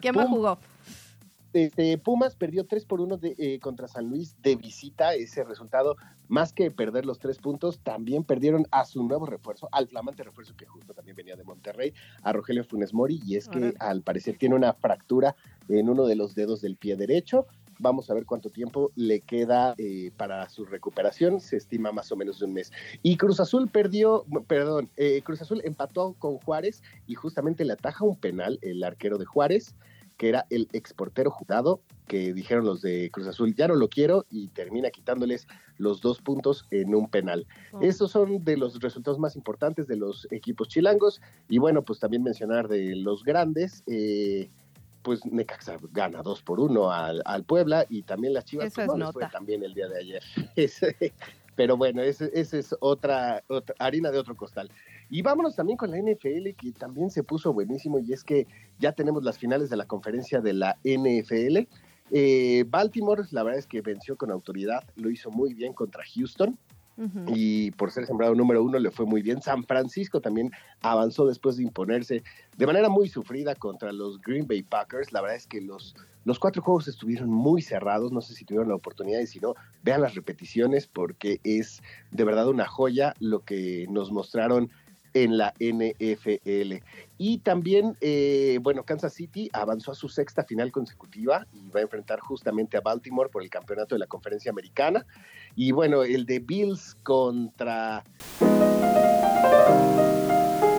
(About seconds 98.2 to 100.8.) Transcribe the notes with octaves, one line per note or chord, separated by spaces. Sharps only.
F3 G#3 B3 D#4
D#5
F5
D#5
F5
G5
F5
C5
D5
D#5
C3 D#3 G3 F5
D#5
F5
G#4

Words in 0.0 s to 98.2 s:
¿Quién más jugó? Este, Pumas perdió 3 por 1 de, eh, contra San Luis de visita. Ese resultado, más que perder los tres puntos, también perdieron a su nuevo refuerzo, al flamante refuerzo que justo también venía de Monterrey, a Rogelio Funes Mori. Y es que al parecer tiene una fractura en uno de los dedos del pie derecho. Vamos a ver cuánto tiempo le queda eh, para su recuperación. Se estima más o menos de un mes. Y Cruz Azul perdió, perdón, eh, Cruz Azul empató con Juárez y justamente le ataja un penal el arquero de Juárez que era el exportero jurado, que dijeron los de Cruz Azul, ya no lo quiero, y termina quitándoles los dos puntos en un penal. Oh. Esos son de los resultados más importantes de los equipos chilangos, y bueno, pues también mencionar de los grandes, eh, pues Necaxa gana dos por uno al, al Puebla, y también las Chivas pues, es no les fue también el día de ayer. Pero bueno, esa ese es otra, otra harina de otro costal. Y vámonos también con la NFL, que también se puso buenísimo, y es que ya tenemos las finales de la conferencia de la NFL. Eh, Baltimore, la verdad es que venció con autoridad, lo hizo muy bien contra Houston. Y por ser sembrado número uno le fue muy bien. San Francisco también avanzó después de imponerse de manera muy sufrida contra los Green Bay Packers. La verdad es que los, los cuatro juegos estuvieron muy cerrados. No sé si tuvieron la oportunidad y si no, vean las repeticiones porque es de verdad una joya lo que nos mostraron en la NFL. Y también, eh, bueno, Kansas City avanzó a su sexta final consecutiva y va a enfrentar justamente a Baltimore por el campeonato de la conferencia americana. Y bueno, el de Bills contra